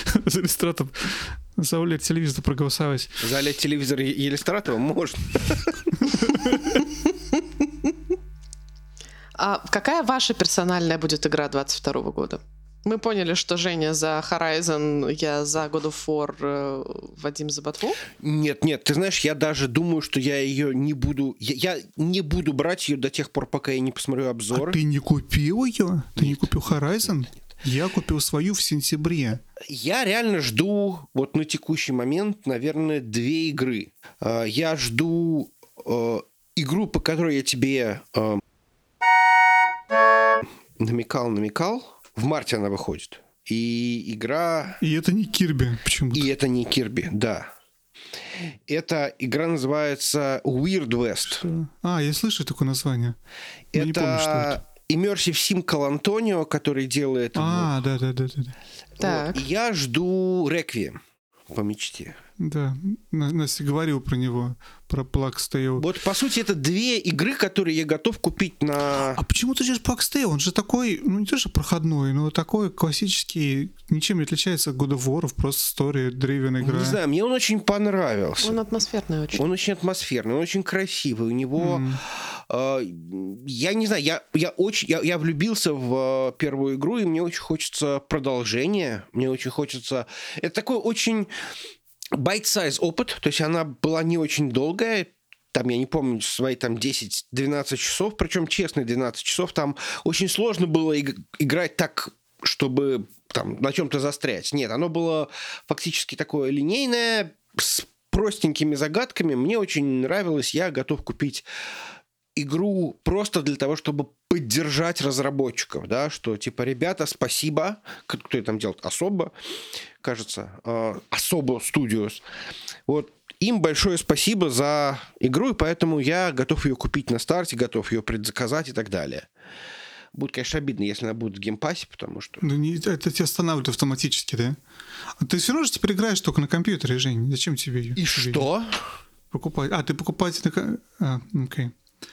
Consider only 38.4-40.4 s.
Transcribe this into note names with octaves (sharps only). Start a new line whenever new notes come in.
F#5 A#5
A3 C#5